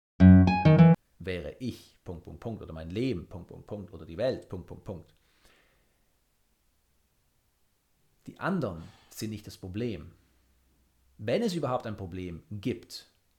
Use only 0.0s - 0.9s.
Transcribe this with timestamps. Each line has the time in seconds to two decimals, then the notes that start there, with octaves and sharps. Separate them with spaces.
0.20 F#2
0.47 G#5
0.65 D#3
0.78 E3